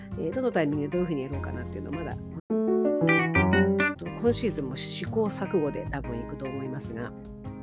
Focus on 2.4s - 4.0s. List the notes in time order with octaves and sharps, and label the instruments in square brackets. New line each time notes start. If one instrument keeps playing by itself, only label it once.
[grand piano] A3
F#4
D4
E3
[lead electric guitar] G4
[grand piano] E3 [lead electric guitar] F#4
[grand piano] F#2 [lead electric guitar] G4
[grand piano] G3 [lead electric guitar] F#4
[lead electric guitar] D4